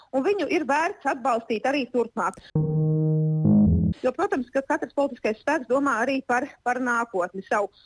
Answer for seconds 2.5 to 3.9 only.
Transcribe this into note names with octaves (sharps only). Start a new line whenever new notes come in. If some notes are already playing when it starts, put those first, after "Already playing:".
D#3
G#2
E2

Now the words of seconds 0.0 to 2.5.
un viņu ir vērts atbalstīt arī turpmāk.